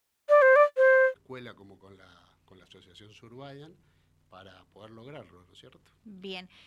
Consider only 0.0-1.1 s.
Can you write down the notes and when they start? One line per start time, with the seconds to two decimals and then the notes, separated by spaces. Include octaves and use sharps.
0.29 D5
0.42 C5
0.56 D5
0.77 C5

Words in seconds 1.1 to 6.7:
escuela como con la, con la Asociación Surbayan, para poder lograrlo, ¿no es cierto? Bien.